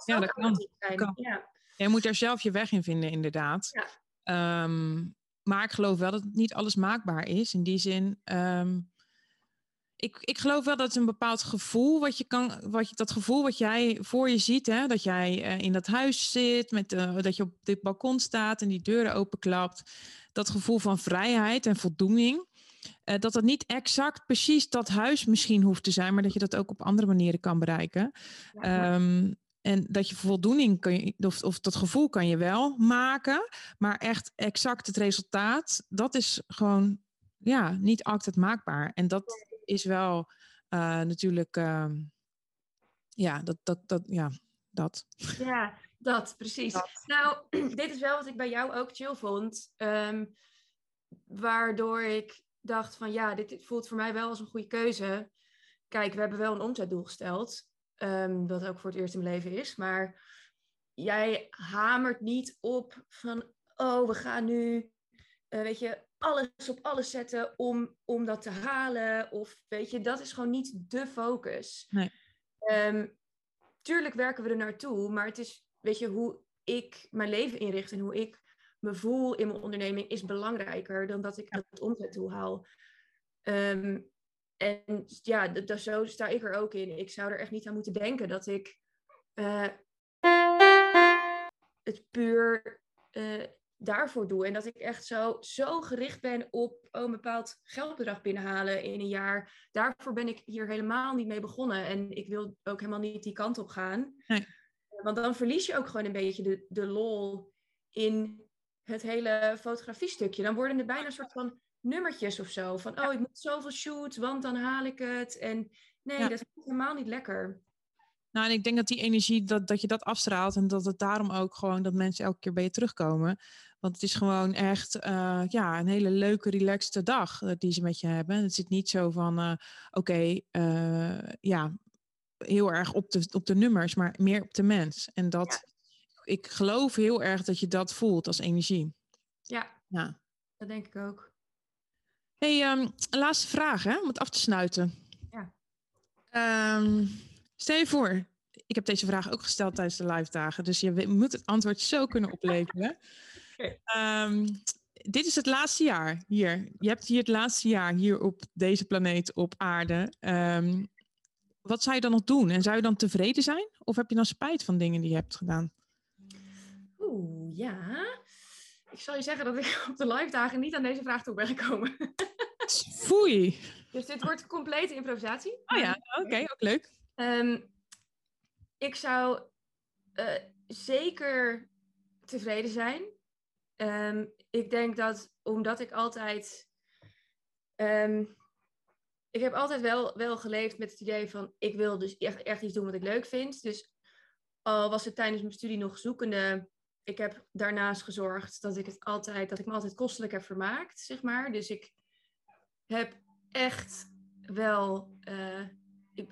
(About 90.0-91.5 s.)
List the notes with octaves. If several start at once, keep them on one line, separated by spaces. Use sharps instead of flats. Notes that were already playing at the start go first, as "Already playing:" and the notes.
F4
G4
F4